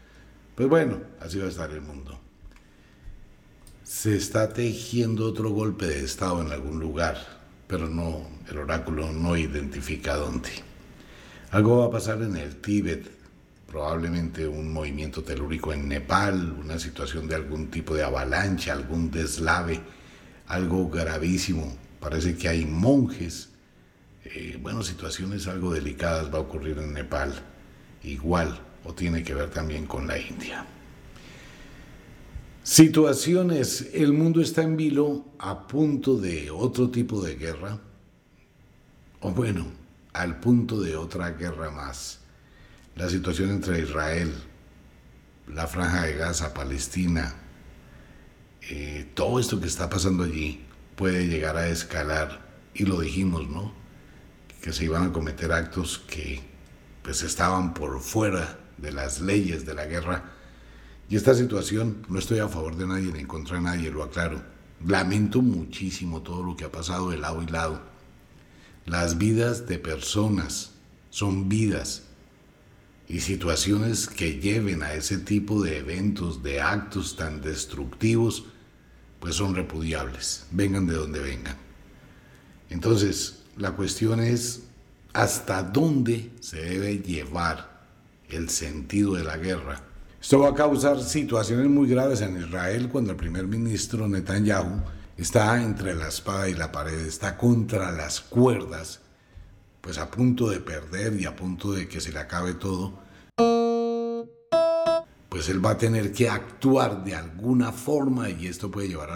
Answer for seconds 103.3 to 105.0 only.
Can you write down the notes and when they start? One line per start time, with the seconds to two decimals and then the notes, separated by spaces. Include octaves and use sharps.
103.39 A#3
104.52 E4
104.86 E4